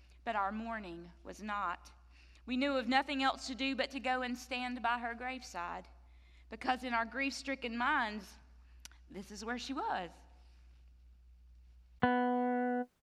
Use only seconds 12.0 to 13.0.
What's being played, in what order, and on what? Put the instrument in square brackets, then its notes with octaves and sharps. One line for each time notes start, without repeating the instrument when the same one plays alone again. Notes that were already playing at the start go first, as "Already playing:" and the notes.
[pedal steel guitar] B3